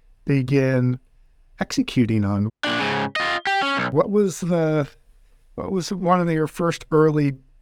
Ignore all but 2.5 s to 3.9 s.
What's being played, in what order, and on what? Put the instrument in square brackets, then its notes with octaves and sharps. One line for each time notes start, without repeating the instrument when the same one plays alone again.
[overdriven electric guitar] A#2 D4
G#2 C#3
F4 D#5
G4
C#4
B1